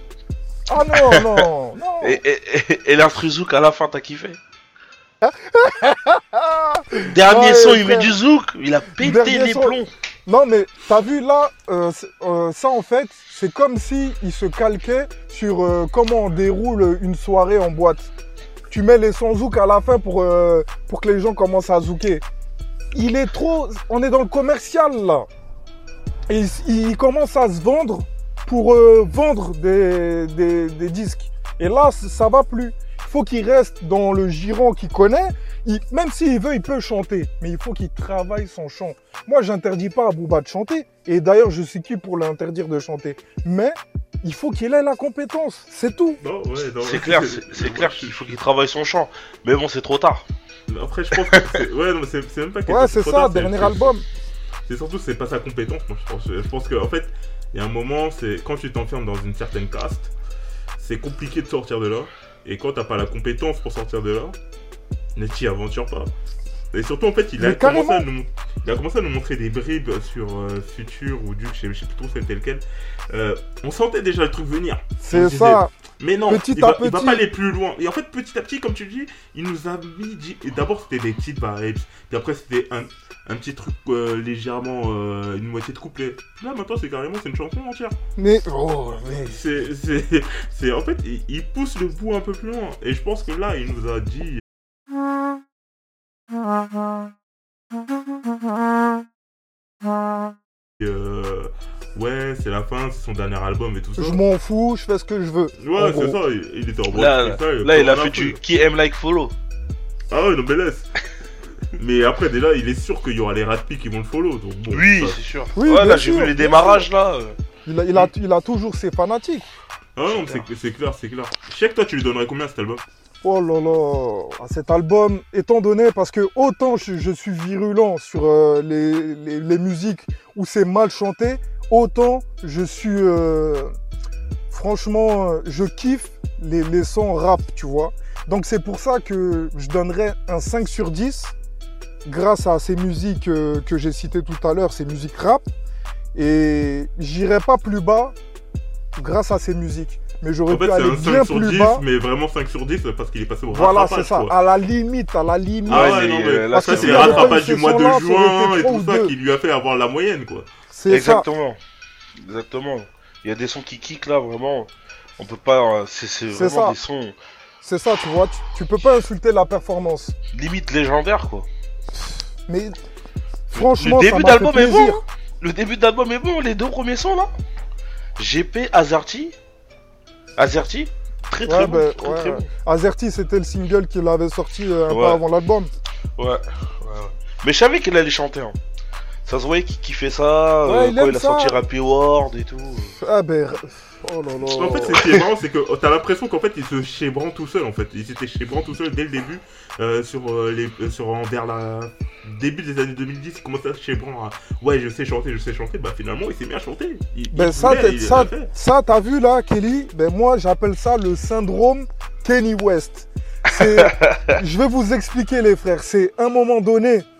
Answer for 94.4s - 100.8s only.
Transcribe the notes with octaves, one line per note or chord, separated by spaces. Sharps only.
C#4
A#3
G#3
G#3
A#3
C#4
C#4
A#3
A#3
G#3
A#3
G#3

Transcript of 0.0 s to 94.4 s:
Ah non, non, non. Et, et, et, et l'instru zouk à la fin, t'as kiffé? Dernier Ouais, son, il met du zouk, il a pété Dernier les son. plombs. Non, mais t'as vu là, euh, euh, ça en fait, c'est comme si il se calquait sur euh, comment on déroule une soirée en boîte. Tu mets les sons zouk à la fin pour, pour que les gens commencent à zouker. Il est trop. On est dans le commercial là. Et il, il commence à se vendre pour euh, vendre des, des, des disques. Et là, ça va plus. Il faut qu'il reste dans le giron qu'il connaît. Il- même s'il veut, il peut chanter. Mais il faut qu'il travaille son chant. Moi, j'interdis pas à Booba de chanter. Et d'ailleurs, je suis qui pour l'interdire de chanter? Mais il faut qu'il ait la compétence. C'est tout. Ouais. C'est clair, c'est c'est clair qu'il faut qu'il travaille son chant. Mais bon, c'est trop tard. Après, je pense que c'est. Ouais, non, mais c'est même pas Ouais, c'est ça, dernier album. C'est surtout, c'est pas sa compétence, moi, je pense. Je pense que, en fait, Il y a un moment, c'est quand tu t'enfermes dans une certaine caste, c'est compliqué de sortir de là. Et quand t'as pas la compétence pour sortir de là, ne t'y aventure pas. Et surtout, en fait, il a, commencé à nous, il a commencé à nous montrer des bribes sur euh, Future ou Duke, je sais, je sais plus trop c'était lequel. Euh, on sentait déjà le truc venir. C'est ça. Mais non, Petit il, à va, il va petit. pas aller plus loin. Et en fait, petit à petit, comme tu dis, il nous a mis. et D'abord, c'était des petites vibes. Puis après, c'était un, un petit truc euh, légèrement. euh, une moitié de couplet. Là, maintenant, c'est carrément c'est une chanson entière. Mais, oh, mais C'est. c'est- c'est- En fait, il, il pousse le bout un peu plus loin. Et je pense que là, il nous a dit.